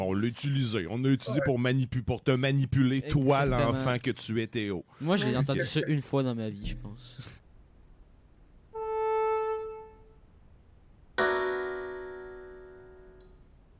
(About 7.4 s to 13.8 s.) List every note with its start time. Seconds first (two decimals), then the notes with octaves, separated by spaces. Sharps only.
8.75 A4
11.18 B3 D4 E4 F#4 A#4 B4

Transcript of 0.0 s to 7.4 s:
Bon, on l'a utilisé. On l'a utilisé pour, manipu pour te manipuler, toi, l'enfant que tu es, Théo. Moi, j'ai entendu ça une fois dans ma vie, je pense.